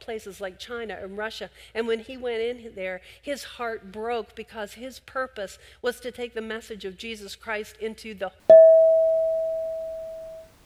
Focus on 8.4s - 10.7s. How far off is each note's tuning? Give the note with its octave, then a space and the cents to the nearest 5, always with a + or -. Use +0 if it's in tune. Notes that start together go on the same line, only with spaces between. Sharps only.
E5 -30